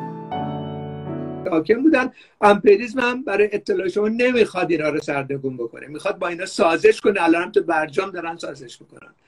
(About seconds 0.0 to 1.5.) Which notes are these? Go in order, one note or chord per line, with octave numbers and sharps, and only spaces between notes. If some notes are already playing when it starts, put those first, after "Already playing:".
Already playing: C3 E3 A3 D4 A5
F#2 D3 A3 F#5
D3 F#3 B3 E4